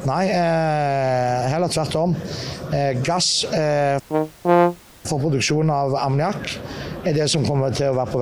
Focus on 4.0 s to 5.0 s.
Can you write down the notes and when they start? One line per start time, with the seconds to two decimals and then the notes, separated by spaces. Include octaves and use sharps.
4.11 D#3
4.45 F3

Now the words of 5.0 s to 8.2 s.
for produksjon av ammoniakk er det som kommer til å være på